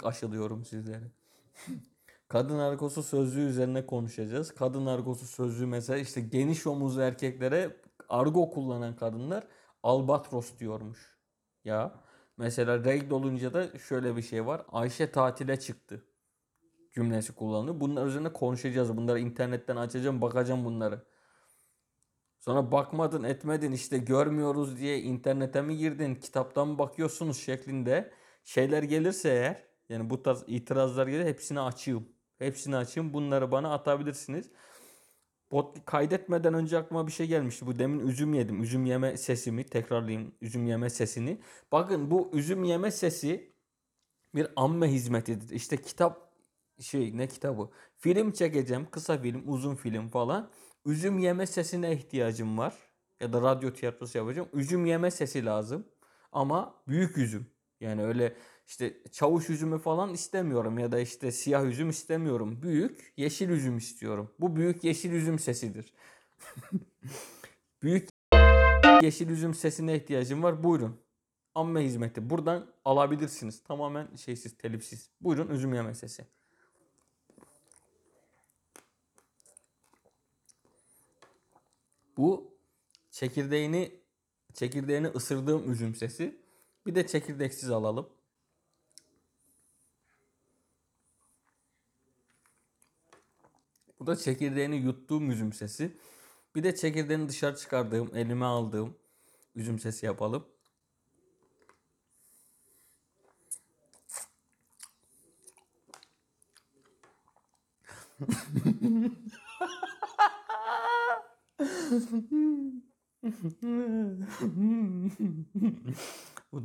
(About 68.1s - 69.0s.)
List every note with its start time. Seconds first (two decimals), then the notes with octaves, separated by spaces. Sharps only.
68.32 C#2 A#4 C5 E5
68.83 D4 C5 D#5 F5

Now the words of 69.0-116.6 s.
yeşil üzüm sesine ihtiyacım var. Buyurun. amme hizmeti. Buradan alabilirsiniz. Tamamen şeysiz, telifsiz. Buyurun üzüm yemesesi. Bu çekirdeğini çekirdeğini ısırdığım üzüm sesi. Bir de çekirdeksiz alalım. Bu da çekirdeğini yuttuğum üzüm sesi. Bir de çekirdeğini dışarı çıkardığım, elime aldığım üzüm sesi yapalım. Bu